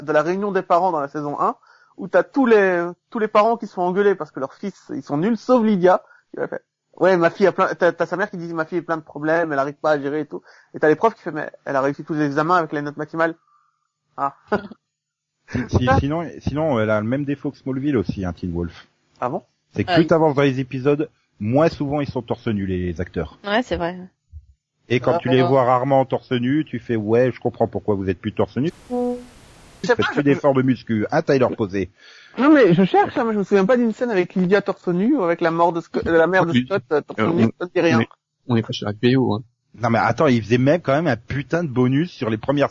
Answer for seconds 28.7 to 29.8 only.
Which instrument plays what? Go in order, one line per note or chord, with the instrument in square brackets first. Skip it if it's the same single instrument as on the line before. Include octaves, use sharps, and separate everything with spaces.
[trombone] B3